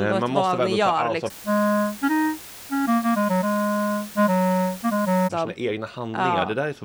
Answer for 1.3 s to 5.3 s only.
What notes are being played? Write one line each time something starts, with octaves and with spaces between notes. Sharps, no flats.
G#3
C#4
D#4
C#4
A#3
A#3
G#3
F#3
G#3
G#3
F#3
A#3
G#3
F#3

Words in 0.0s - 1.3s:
Nej, man måste väl ta ansvar Liksom.